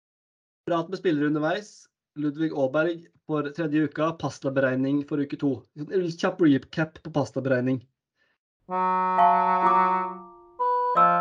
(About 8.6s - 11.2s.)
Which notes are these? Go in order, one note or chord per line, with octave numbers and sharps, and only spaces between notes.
F#3
F5 A5 C#6
F4 A#5 D6
B4
F3 D5 D#5 E6